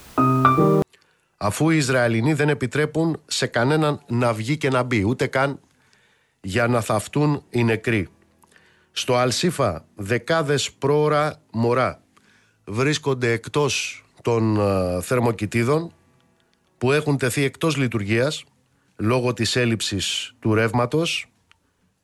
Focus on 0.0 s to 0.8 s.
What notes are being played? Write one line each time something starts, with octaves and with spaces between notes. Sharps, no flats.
C3 D#6
D6
D#3 G3